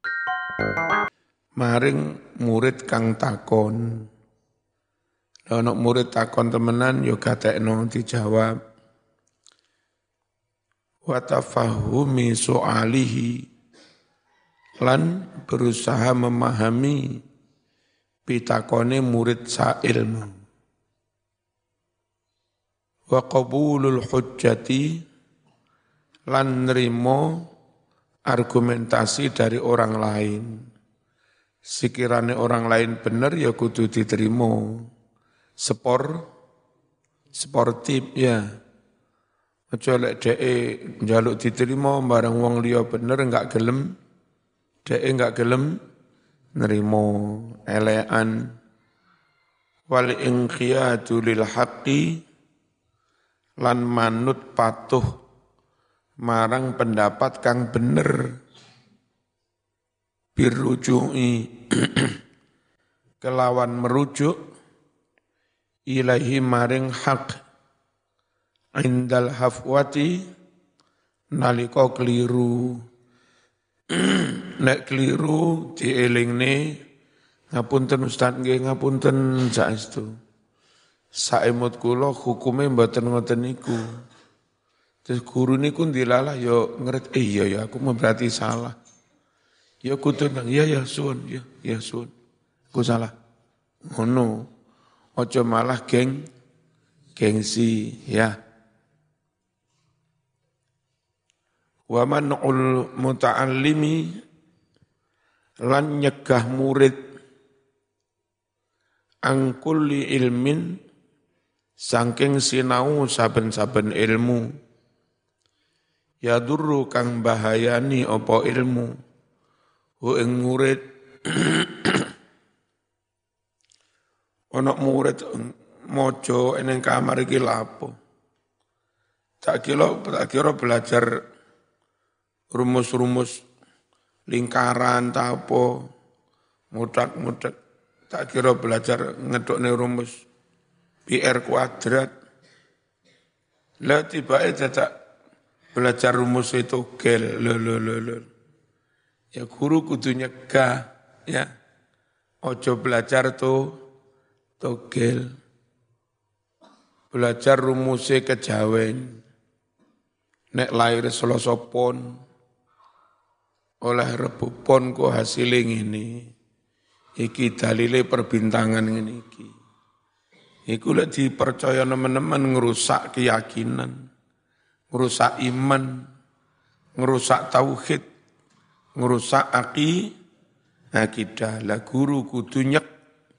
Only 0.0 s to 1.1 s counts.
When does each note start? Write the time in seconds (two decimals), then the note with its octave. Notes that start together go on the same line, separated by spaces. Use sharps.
0.04 F6 G6 A#6
0.27 F#5 C6
0.59 G#1 F#6 C7
0.77 E3 C7
0.90 G#3 D#4 G4 C#6 F#6 C7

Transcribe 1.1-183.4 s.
maring murid kang takon. Ono murid takon temenan yo gatekno dijawab. Wa tafahumi soalihi lan berusaha memahami pitakone murid sailmu. Wa qabulul hujjati lan nerimo argumentasi dari orang lain. Sekiranya orang lain benar ya kudu diterima. Spor sportif ya. Aja lek dhek njaluk diterima barang wong liya bener enggak gelem Dek enggak gelem nerimo elean wal inqiyatu lil haqqi lan manut patuh marang pendapat kang bener. Birujui kelawan merujuk ilahi maring hak. Indal hafwati nalika keliru nek keliru dielingne ngapunten Ustaz nggih ngapunten saestu. Saemut kula hukume mboten ngoten niku. Terus guru niku dilalah yo ngeret eh iya ya aku berarti salah. Ya kudu nang iya ya suwun ya ya suwun. Aku salah. Ngono. Ojo malah geng gengsi ya. Wa man'ul muta'allimi lan nyegah murid angkuli ilmin sangking sinau saben-saben ilmu. Ya duru kang bahayani opo ilmu hu ing murid. Ana murid mojo eneng kamar iki lapo. Tak kira tak kira belajar rumus-rumus lingkaran tapo mudak-mudak tak kira belajar ngedok rumus. PR kuadrat. Lah tiba tak belajar rumus itu gel lo lo lo lo ya guru kudu nyegah ya. Ojo belajar tuh togel belajar rumusnya kejawen. Nek lahir selosopon oleh rebu pon kok ini iki dalile perbintangan ini iki. Iku lek dipercaya teman-teman ngerusak keyakinan ngerusak iman ngerusak tauhid ngerusak aki akidah. Lah guru kudu nyek